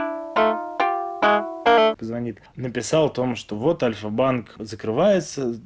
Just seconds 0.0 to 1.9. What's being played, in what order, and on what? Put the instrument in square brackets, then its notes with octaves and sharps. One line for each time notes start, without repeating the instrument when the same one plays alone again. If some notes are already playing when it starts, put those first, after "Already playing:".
Already playing: [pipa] D4 E4
[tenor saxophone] A3 [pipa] D#4 F4
[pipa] F4 G4
[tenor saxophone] G#3 [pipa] E4 F#4
[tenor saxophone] A#3 [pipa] D4 E4
[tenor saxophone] A3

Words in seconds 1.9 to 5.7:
позвонит, написал о том, что вот Альфа-банк закрывается.